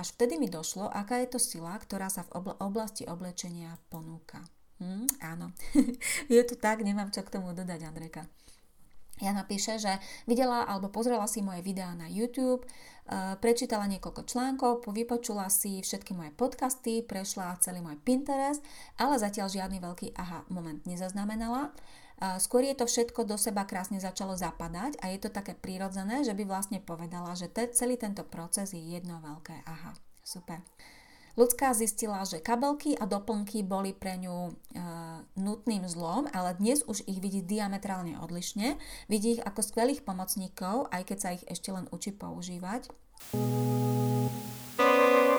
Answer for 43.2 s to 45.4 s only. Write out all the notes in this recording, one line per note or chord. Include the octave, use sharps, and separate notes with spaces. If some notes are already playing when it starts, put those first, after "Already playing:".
B2 G#3
B3 C#4 C5 D5